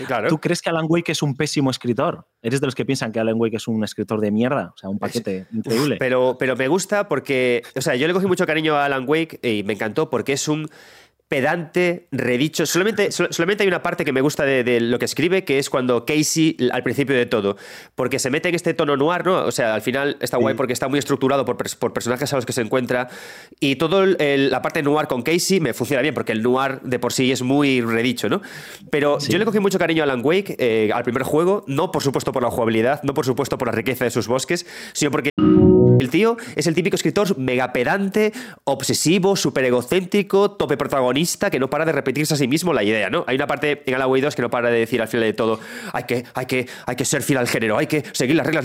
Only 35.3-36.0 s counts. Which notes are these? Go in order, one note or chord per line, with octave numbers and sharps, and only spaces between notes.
F#3 D#4
F#3
B2